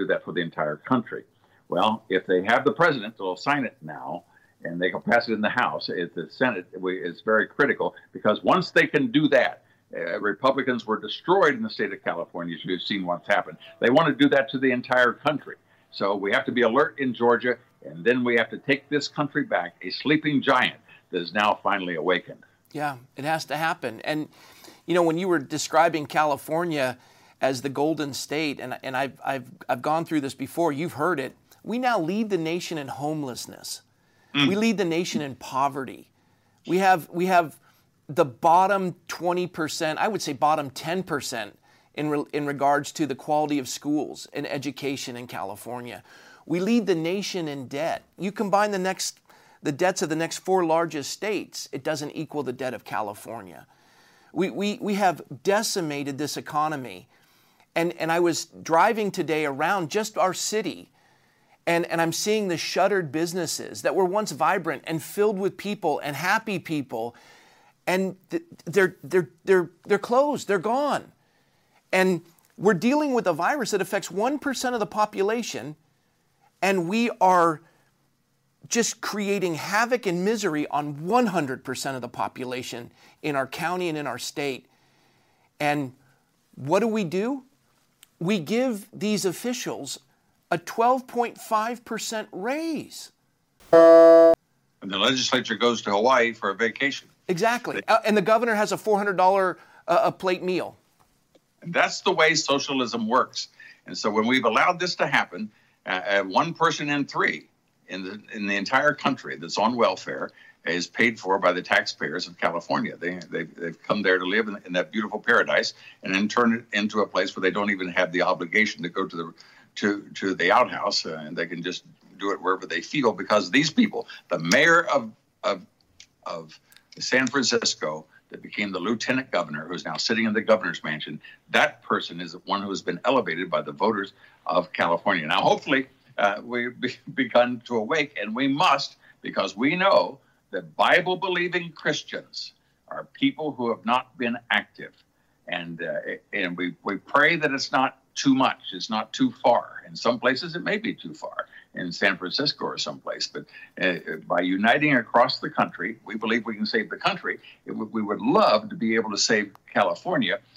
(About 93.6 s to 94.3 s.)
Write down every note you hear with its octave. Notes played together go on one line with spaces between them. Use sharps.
E3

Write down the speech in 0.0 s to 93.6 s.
do that for the entire country. Well, if they have the president, they'll sign it now, and they can pass it in the House. It, the Senate is very critical because once they can do that, uh, Republicans were destroyed in the state of California. As you've seen what's happened. They want to do that to the entire country. So we have to be alert in Georgia, and then we have to take this country back, a sleeping giant that is now finally awakened. Yeah, it has to happen. And, you know, when you were describing California as the Golden State, and, and I've, I've, I've gone through this before, you've heard it we now lead the nation in homelessness. Mm. We lead the nation in poverty. We have, we have the bottom 20%, I would say bottom 10% in, re, in regards to the quality of schools and education in California. We lead the nation in debt. You combine the next the debts of the next four largest states, it doesn't equal the debt of California. We, we, we have decimated this economy. And, and I was driving today around just our city and, and I'm seeing the shuttered businesses that were once vibrant and filled with people and happy people, and they're, they're, they're, they're closed, they're gone. And we're dealing with a virus that affects 1% of the population, and we are just creating havoc and misery on 100% of the population in our county and in our state. And what do we do? We give these officials a 12.5% raise.